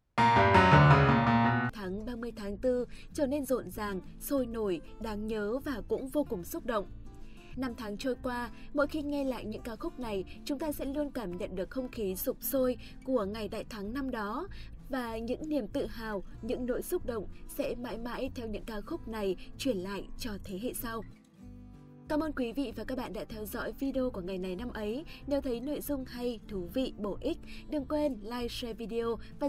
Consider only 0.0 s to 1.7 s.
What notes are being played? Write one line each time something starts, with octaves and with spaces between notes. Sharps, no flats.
A#2 A#3
G2 G3
F#2 F#3
D2 D3
C#2 C#3
A#2
A#2
B2